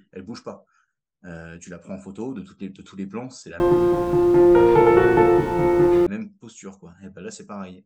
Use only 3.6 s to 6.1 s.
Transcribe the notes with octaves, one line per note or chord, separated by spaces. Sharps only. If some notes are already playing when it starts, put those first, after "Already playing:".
Already playing: A#2 F3 C5
F3
F3
F3
F3
A#2 A#4
F3 A4
A4
A#2 F#4
F3 A4
F3
F3
F3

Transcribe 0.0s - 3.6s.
elle bouge pas. Euh, tu la prends en photo de, toutes les, de tous les plans, c'est la